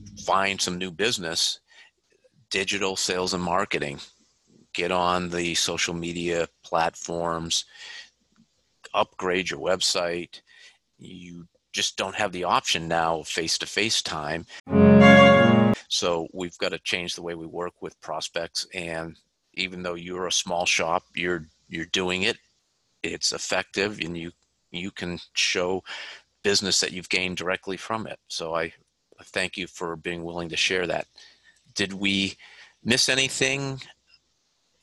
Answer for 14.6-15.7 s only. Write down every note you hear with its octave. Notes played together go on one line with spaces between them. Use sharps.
F#2 C#3 G#3
C#5 F5
A#2 G#3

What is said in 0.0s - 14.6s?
find some new business, digital sales and marketing. Get on the social media platforms, upgrade your website. You just don't have the option now face to face time.